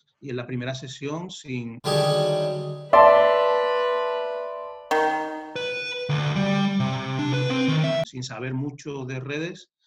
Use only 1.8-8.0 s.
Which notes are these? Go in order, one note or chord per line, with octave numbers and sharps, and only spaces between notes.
D3 D#3 F#3 G3 D#4 G#4
B4 D5 E5 A5 C6
D#3
B4
D2
G3
C3
D4
B4
C4
D#3
E5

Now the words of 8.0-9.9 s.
sin saber mucho de redes,